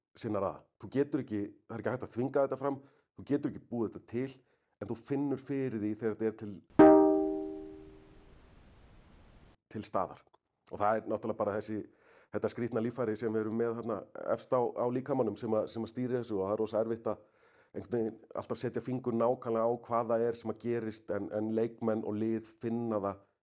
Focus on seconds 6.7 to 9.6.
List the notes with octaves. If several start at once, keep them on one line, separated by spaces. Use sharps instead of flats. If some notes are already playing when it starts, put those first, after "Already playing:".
D#4 G4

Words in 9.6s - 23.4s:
til staðar. Og það er náttúrulega bara þessi, þetta skrýtna líffæri sem við erum með þarna efst á, á líkamannum sem, sem að stýri þessu og það er rosa erfitt að veginn alltaf setja fingur nákvæmlega á hvað það er sem að gerist en, en leikmenn og lið finna það